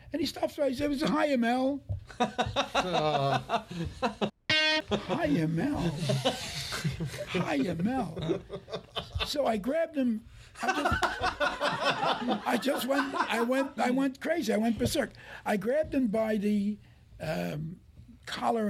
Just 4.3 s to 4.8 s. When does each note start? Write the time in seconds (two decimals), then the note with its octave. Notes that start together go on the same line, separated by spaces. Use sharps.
4.50 D#4